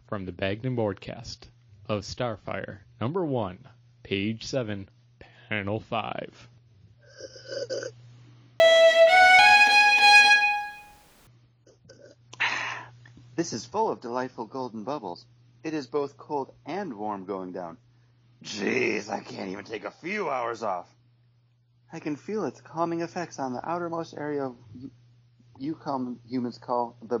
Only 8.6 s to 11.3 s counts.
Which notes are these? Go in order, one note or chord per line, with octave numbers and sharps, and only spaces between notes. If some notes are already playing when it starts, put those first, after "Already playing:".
Already playing: E5
F#5
G#5
G#5
G#5